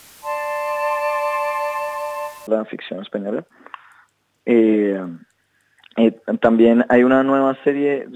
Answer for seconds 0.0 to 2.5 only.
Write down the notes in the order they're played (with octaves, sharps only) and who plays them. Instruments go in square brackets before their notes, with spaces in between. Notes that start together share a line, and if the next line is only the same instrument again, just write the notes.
[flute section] D5 A5 C6